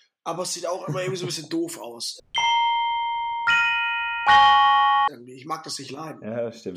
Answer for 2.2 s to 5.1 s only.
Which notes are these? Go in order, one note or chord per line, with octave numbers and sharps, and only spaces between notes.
A#5 C7 G7
F6 A#6 D#7 F#7
G#5 C#6 F#6 A#6 F#7 G7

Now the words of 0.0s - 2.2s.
Aber es sieht auch immer irgendwie so ein bisschen doof aus.